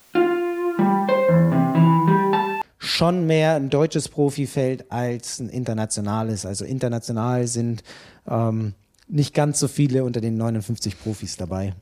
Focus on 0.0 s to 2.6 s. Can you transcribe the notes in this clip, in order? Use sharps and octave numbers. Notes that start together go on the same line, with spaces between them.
F4
G3
C5
E2
C3
E3
G3
A5